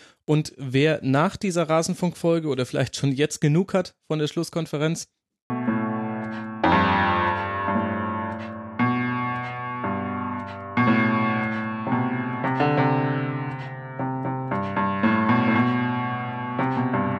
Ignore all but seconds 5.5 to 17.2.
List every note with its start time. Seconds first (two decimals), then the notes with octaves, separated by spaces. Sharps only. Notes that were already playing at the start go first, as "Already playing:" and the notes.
Already playing: B2 A3
5.68 A2
6.64 F2
6.72 G2
7.68 G2
7.75 A2
8.79 B2
9.84 G2
10.77 B2
10.87 A2
11.87 C3
11.92 B2
12.44 C3
12.60 D3
12.77 C3
13.99 C3
14.25 C3
14.51 G2
14.76 G2
15.03 A2
15.29 B2
15.48 A2
15.55 B2
16.59 C3
16.76 B2
16.93 G2